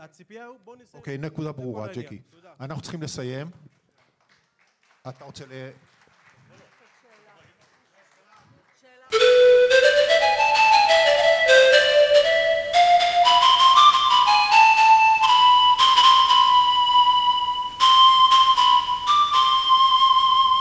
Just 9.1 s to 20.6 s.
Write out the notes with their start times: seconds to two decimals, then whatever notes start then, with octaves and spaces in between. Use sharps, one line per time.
9.13 A4
9.19 B4
9.70 C5
9.83 D5
9.96 D5
10.09 E5
10.21 G#5
10.37 A5
10.54 A5
10.72 G#5
10.88 E5
11.06 D5
11.18 F5
11.22 E5
11.47 C5
11.72 D5
12.14 D5
12.24 E5
12.74 F5
13.00 F5
13.25 B5
13.41 C6
13.59 C6
13.76 D6
13.93 C6
14.10 B5
14.26 G#5
14.51 A5
14.77 A5
15.22 C6
15.27 B5
15.78 C6
15.96 B5
16.03 C6
16.29 B5
17.80 C6
18.31 C6
18.56 B5
19.07 D6
19.33 C6